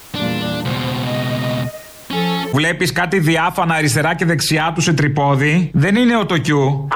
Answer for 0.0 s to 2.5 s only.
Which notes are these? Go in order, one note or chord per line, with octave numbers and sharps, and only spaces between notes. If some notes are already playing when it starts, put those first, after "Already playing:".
E2 A#2 G3 D4
C#2 B2 C5
D#5
F3 C#4 A4 G#5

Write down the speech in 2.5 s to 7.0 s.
βλέπεις κάτι διάφανα αριστερά και δεξιά του σε τρυπόδι, δεν είναι ο τοκιού.